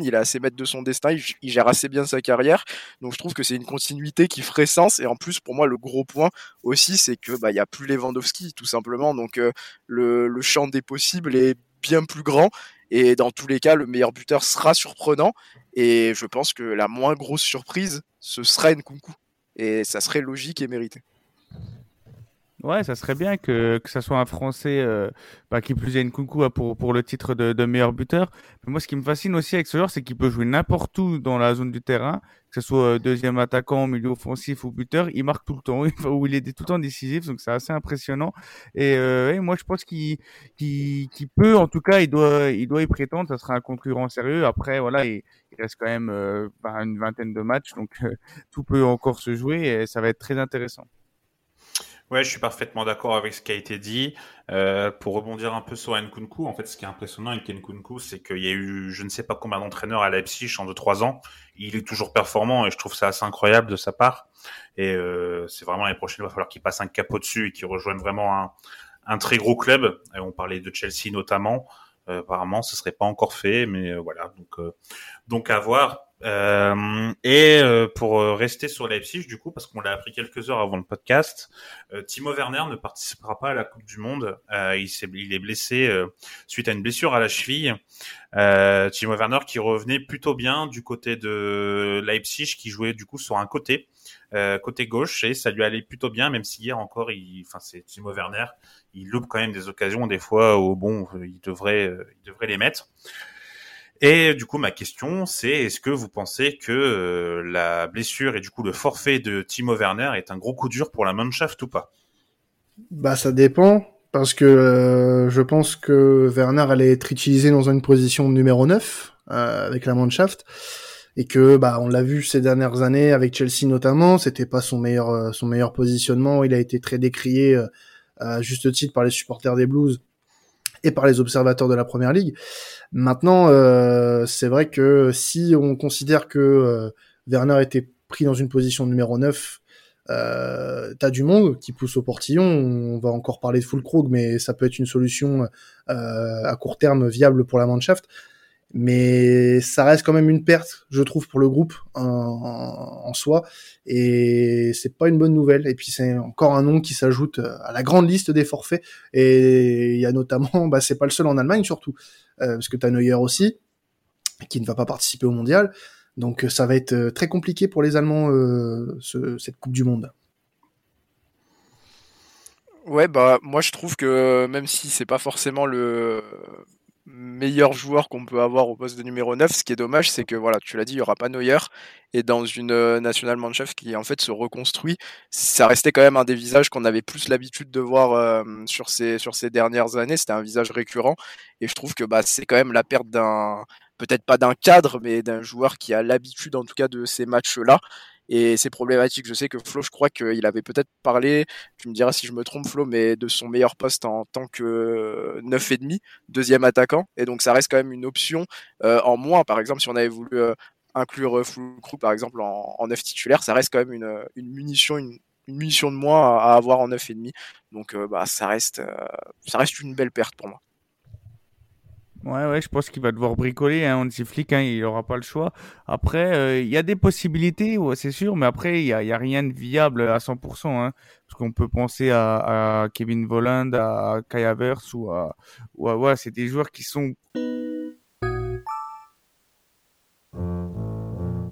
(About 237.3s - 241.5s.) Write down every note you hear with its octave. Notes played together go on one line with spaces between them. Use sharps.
B3 D#4 B4
A1 A#2 F#4 D#6 G#6
A5 D6 E6
F2
A1
F2 A#2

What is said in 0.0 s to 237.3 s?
Il a assez maître de son destin, il, gère assez bien sa carrière, donc je trouve que c'est une continuité qui ferait sens. Et en plus, pour moi, le gros point aussi, c'est que bah il y a plus Lewandowski, tout simplement. Donc euh, le, le champ des possibles est bien plus grand. Et dans tous les cas, le meilleur buteur sera surprenant. Et je pense que la moins grosse surprise, ce sera Nkunku et ça serait logique et mérité. Ouais, ça serait bien que, que ça soit un Français euh, bah, qui plus ait une coucou hein, pour, pour le titre de, de meilleur buteur. Mais moi, ce qui me fascine aussi avec ce joueur, c'est qu'il peut jouer n'importe où dans la zone du terrain, que ce soit euh, deuxième attaquant, milieu offensif ou buteur, il marque tout le temps, où il est tout le temps décisif, donc c'est assez impressionnant. Et, euh, moi, je pense qu'il qu'il peut, en tout cas, il doit il doit y prétendre. Ça sera un concurrent sérieux. Après, voilà, il, il reste quand même euh, une vingtaine de matchs, donc tout peut encore se jouer et ça va être très intéressant. Ouais, je suis parfaitement d'accord avec ce qui a été dit. Euh, pour rebondir un peu sur Nkunku, en fait, ce qui est impressionnant avec Nkunku, c'est qu'il y a eu, je ne sais pas combien d'entraîneurs à Leipzig en 2-3 ans. Il est toujours performant et je trouve ça assez incroyable de sa part. Et euh, c'est vraiment l'année prochaine, il va falloir qu'il passe un cap au-dessus et qu'il rejoigne vraiment un, un, très gros club. On parlait de Chelsea notamment. Euh, apparemment, ce serait pas encore fait, mais euh, voilà. Donc, euh, donc à voir. Euh, et euh, pour euh, rester sur Leipzig, du coup, parce qu'on l'a appris quelques heures avant le podcast, Timo Werner ne participera pas à la Coupe du Monde. il, est, blessé suite à une blessure à la cheville. Timo Werner qui revenait plutôt bien du côté de Leipzig, qui jouait du coup sur un côté. côté gauche et ça lui allait plutôt bien même si hier encore enfin c'est Timo Werner il loupe quand même des occasions des fois où bon il devrait les mettre et du coup, ma question, c'est est-ce que vous pensez que euh, la blessure et du coup le forfait de Timo Werner est un gros coup dur pour la Mannschaft ou pas? Bah, ça dépend. Parce que euh, je pense que Werner allait être utilisé dans une position numéro 9 euh, avec la Mannschaft et que bah on l'a vu ces dernières années avec Chelsea notamment, c'était pas son meilleur son meilleur positionnement, il a été très décrié à juste titre par les supporters des Blues et par les observateurs de la première ligue. Maintenant, euh, c'est vrai que si on considère que euh, Werner était pris dans une position numéro 9, euh, t'as du monde qui pousse au portillon. On va encore parler de Fulkrug, mais ça peut être une solution euh, à court terme viable pour la Mannschaft. Mais ça reste quand même une perte, je trouve, pour le groupe en, soi. Et c'est pas une bonne nouvelle. Et puis c'est encore un nom qui s'ajoute à la grande liste des forfaits. Et il y a notamment, bah, c'est pas le seul en Allemagne surtout, euh, parce que t'as Neuer aussi, qui ne va pas participer au mondial. Donc ça va être très compliqué pour les Allemands euh, ce, cette Coupe du Monde. Ouais, bah moi je trouve que même si c'est pas forcément le meilleur joueur qu'on peut avoir au poste de numéro 9. Ce qui est dommage, c'est que voilà, tu l'as dit, il y aura pas Neuer. Et dans une euh, National Mannschaft qui en fait se reconstruit, ça restait quand même un des visages qu'on avait plus l'habitude de voir euh, sur ces sur ces dernières années, c'était un visage récurrent. Et je trouve que bah c'est quand même la perte d'un peut-être pas d'un cadre mais d'un joueur qui a l'habitude en tout cas de ces matchs-là et c'est problématique. Je sais que Flo, je crois qu'il avait peut-être parlé, tu me diras si je me trompe Flo, mais de son meilleur poste en tant que neuf et demi, deuxième attaquant. Et donc ça reste quand même une option euh, en moins. Par exemple, si on avait voulu euh, inclure Crew par exemple en, neuf titulaire, ça reste quand même une, munition, une, munition de moins à, avoir en neuf et demi. Donc euh, bah ça reste, ça reste une belle perte pour moi. Ouais, ouais, je pense qu'il va devoir bricoler. Hein, Hansi Flick, hein, il n'aura pas le choix. Après, euh, il y a des possibilités, ouais, c'est sûr, mais après, il n'y a, y a rien de viable à 100%. Hein, parce qu'on peut penser à, à, Kevin Volland, à Kai Havertz ou à... Ouais, c'est des joueurs qui sont